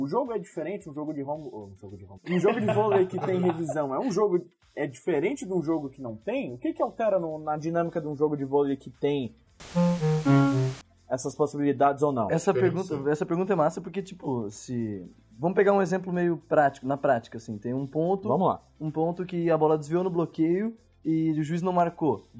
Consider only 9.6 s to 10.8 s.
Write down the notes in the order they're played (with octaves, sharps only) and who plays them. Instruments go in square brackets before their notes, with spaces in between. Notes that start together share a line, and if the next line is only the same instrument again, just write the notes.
[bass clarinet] F3
D#3
[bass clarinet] C#3 [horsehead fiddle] C#4
[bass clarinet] C3